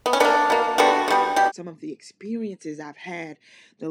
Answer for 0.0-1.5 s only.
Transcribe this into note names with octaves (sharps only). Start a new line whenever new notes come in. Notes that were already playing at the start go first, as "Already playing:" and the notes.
B3
C#4
B2 A#3 B3 D4
B2 A#3
D3 G3 B3 D4 F#4
D3
G3 B3
B2 G4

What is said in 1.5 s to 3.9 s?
some of the experiences I've had, the